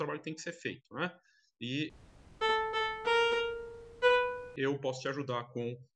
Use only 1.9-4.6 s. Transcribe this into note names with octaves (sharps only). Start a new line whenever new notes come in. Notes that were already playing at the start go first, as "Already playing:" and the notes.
A4
A4
A#4
B4